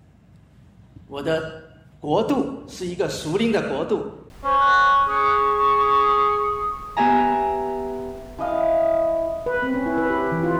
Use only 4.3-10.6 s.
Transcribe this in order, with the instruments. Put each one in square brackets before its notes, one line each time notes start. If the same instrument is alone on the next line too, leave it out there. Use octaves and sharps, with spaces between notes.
[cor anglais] C#4 [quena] C5
[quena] F#6
[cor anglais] G#4 [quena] C#6
[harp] B3 G4 E5 G#5 A#5
[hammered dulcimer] E3 D#5 F5
[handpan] B4
C4
C#4
E4
B4
G4
E3
F4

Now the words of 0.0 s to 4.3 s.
我的国度是一个属灵的国度，